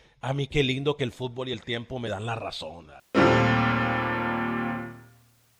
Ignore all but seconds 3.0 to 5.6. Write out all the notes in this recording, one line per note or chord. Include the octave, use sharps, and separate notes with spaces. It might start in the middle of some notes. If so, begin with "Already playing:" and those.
D#2 A#2 G3 A3 C4